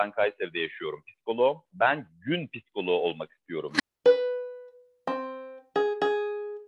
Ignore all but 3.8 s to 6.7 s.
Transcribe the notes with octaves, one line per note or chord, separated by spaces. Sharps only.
B4
C4
G#4
G#4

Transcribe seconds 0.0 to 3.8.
Ben Kayseri'de yaşıyorum psikoloğum. Ben gün psikoloğu olmak istiyorum.